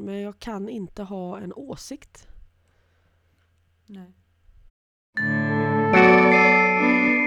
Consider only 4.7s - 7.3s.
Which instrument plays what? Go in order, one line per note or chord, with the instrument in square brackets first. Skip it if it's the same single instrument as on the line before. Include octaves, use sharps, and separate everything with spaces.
[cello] A2 D3 [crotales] A6
[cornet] A4
[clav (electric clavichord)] F#3 F#4 [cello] B3 D5 [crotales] A6 C#7 D7
[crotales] C7 D#7
[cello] B3 D4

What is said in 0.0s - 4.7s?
Men jag kan inte ha en åsikt. Nej.